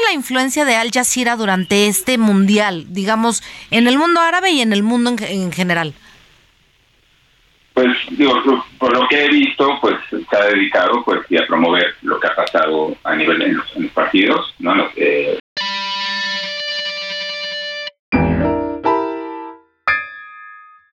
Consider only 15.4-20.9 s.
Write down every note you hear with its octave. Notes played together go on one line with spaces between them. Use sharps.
D5 B5
G#1 E2 G#2 D7
D4 E4 A#4
E4 G4 A#4 A5 B5
D#6 G#6 A6 C7 D7